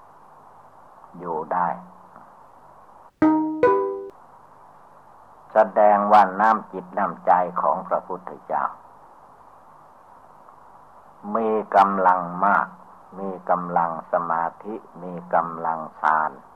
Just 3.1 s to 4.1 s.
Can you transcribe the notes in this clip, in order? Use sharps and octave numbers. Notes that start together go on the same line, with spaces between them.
D#4
G4 B4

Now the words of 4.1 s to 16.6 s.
แสดงว่าน้ำจิตน้ำใจของพระพุทธเจ้ามีกำลังมากมีกำลังสมาธิ มีกำลังฌาน